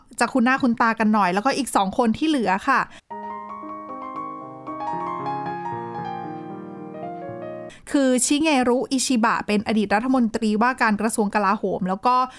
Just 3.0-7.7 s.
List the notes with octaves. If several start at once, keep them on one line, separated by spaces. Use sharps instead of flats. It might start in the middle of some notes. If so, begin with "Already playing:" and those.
G#3 A#5
A#5
C6
G#3
C#6
D#4
C#6
C4 C#6
C6
D#3 C#6
C3
D#4 C#6
G#5
A#5
F3
C#6
C6
C#3
G#5
F3 G#5
A#5
A#2
F3 G#5
G5
D#3
G3
D#3
D#5
F3 F5
C#5
A#2
D#5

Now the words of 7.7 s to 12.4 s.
คือชิเงรุอิชิบะ เป็นอดีตรัฐมนตรีว่าการกระทรวงกลาโหม แล้วก็